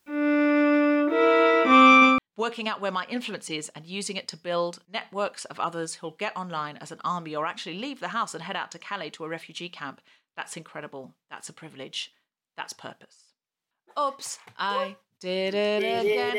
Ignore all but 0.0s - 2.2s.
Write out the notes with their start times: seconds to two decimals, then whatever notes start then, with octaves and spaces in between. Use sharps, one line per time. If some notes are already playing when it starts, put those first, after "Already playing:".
0.11 D4
1.10 E4 A#4
1.67 C4 D6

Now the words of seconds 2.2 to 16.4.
Working out where my influence is and using it to build networks of others who'll get online as an army or actually leave the house and head out to Calais to a refugee camp. That's incredible. That's a privilege. That's purpose. Oops, I did it Did again.